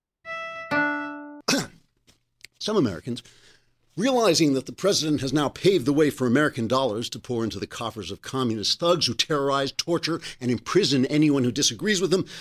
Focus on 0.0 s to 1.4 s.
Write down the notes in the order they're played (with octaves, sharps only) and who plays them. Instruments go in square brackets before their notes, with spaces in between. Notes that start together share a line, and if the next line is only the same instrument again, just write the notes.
[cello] E5
[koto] D4 [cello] E5